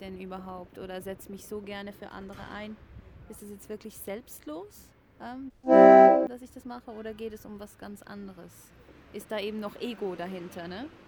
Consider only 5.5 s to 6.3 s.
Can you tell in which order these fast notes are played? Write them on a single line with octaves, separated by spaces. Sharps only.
C4 E4 G3